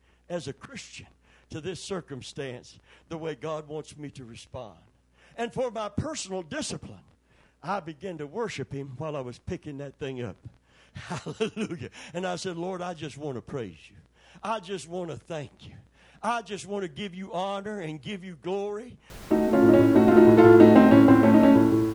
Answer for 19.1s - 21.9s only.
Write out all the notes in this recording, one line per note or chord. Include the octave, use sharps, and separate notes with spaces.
A3 D#4 F#4
A3
C#4 F4
A2
D#4
C#4
A2
A3 D#4 F#4
A3 F4
D#4 F#4
A2
F4 A4
A2
A3 D#4 F#4
A3 C4 D#4
A2 C#4
A2 C4
A3 C#4
D#4
A3 C#4
A2
A2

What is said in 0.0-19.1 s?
as a Christian to this circumstance the way God wants me to respond. And for my personal discipline, I began to worship Him while I was picking that thing up. Hallelujah. And I said, Lord, I just want to praise you. I just want to thank you. I just want to give you honor and give you glory.